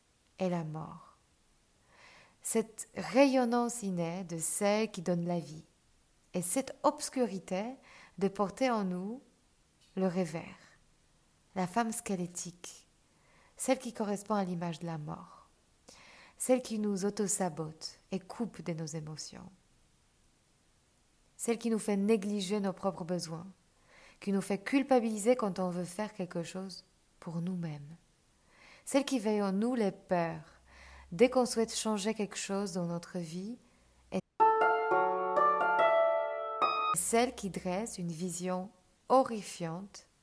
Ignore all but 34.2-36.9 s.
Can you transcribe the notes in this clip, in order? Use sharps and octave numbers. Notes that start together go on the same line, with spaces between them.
A4
F5
F#3
D5
F5
E5
D#6